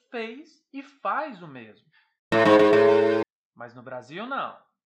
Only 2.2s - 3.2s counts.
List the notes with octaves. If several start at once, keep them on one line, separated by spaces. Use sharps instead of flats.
A2
G#2
G#2
A2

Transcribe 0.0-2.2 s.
fez e faz o mesmo.